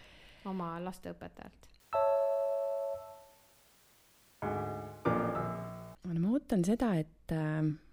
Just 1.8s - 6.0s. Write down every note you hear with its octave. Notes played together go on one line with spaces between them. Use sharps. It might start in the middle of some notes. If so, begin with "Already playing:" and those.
C#5 E5 A5 E6
D2 G#2
A1 A#2 F3 D4 A#4 D6
A#1 E6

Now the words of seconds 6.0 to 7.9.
no ma ootan seda, et äh,